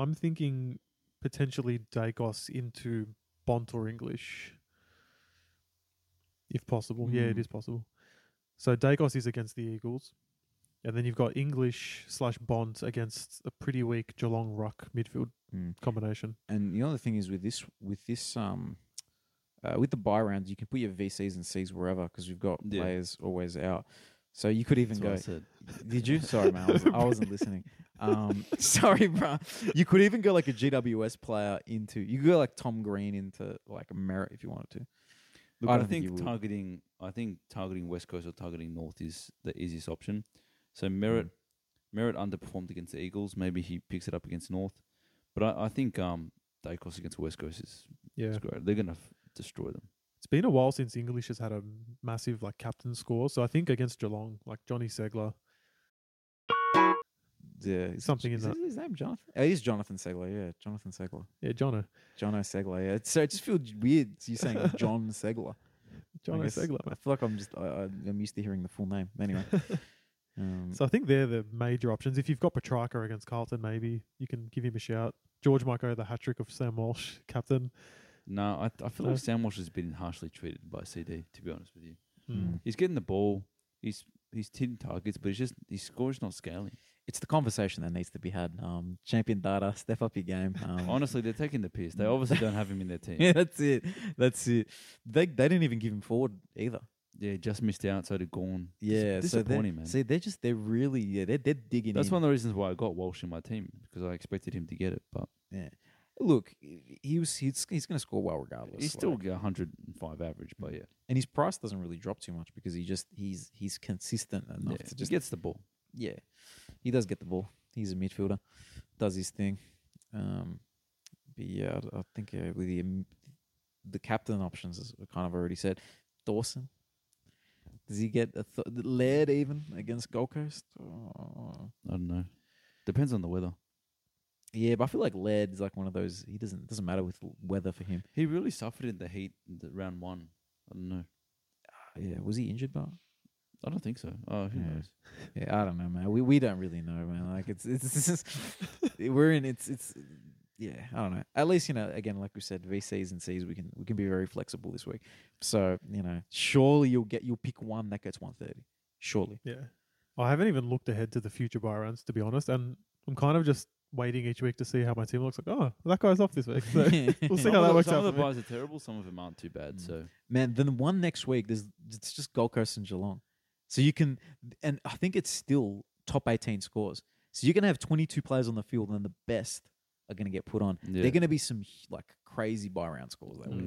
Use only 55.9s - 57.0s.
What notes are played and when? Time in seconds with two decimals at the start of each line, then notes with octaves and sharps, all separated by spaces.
56.50 A#4 C#6 F#6
56.74 F#3 E4 G#5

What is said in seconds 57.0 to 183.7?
Yeah, is- Something in is that. His name Jonathan. Oh, it is Jonathan Ceglar. Yeah, Jonathan Ceglar. yeah, Jono, Jono Ceglar. Yeah. So it just feels weird. You saying John Ceglar. Jono I guess- Ceglar. I feel like I'm just I, I- I'm used to hearing the full name. Anyway, um, So I think they're the major options. If you've got Petrarca against Carlton, maybe you can give him a shout. George might go the hat trick of Sam Walsh, captain. No, I, I feel No. like Sam Walsh has been harshly treated by CD. To be honest with you, Hmm. he's getting the ball. He's he's hitting targets, but he's just his score's not scaling. it's the conversation that needs to be had. Um, champion data, step up your game. Um, Honestly, they're taking the piss. They obviously don't have him in their team. yeah, that's it. That's it. They they didn't even give him forward either. Yeah, just missed out. So did Gawn. Yeah, Dis- so they're, disappointing, man. See, they're just they're really yeah they're they're digging. That's in. one of the reasons why I got Walsh in my team because I expected him to get it, but Yeah. Look, he was he's he's going to score well regardless. he's still like- 105 average. But yeah, and his price doesn't really drop too much because he just he's he's consistent enough yeah to he just gets the ball. yeah, he does get the ball. He's a midfielder, does his thing. Um, but yeah, I, I think uh, with the the captain options, as I kind of already said, Dawson. Does he get a th- lead even against Gold Coast? Oh. I don't know. Depends on the weather. Yeah, but I feel like lead is like one of those. He doesn't doesn't matter with weather for him. He really suffered in the heat in the round one. I don't know. Uh, yeah, was he injured? But I don't think so. Oh, who Yeah. knows? Yeah, I don't know, man. We we don't really know, man. Like it's it's, it's just, we're in it's it's yeah, I don't know. At least you know, again, like we said, VCs and Cs, we can we can be very flexible this week. So you know, surely you'll get you'll pick one that gets one thirty. Surely. Yeah. I haven't even looked ahead to the future buy rounds, to be honest. And I'm kind of just waiting each week to see how my team looks like. Oh, that guy's off this week. So we'll see Some how that the- works Some out. of the me. buys are terrible. Some of them aren't too bad. Mm. So Man, then one next week, there's it's just Gold Coast and Geelong. So you can, and I think it's still top 18 scores. So you're going to have 22 players on the field, and the best are going to get put on. Yeah. They're going to be some like crazy buy round scores that week.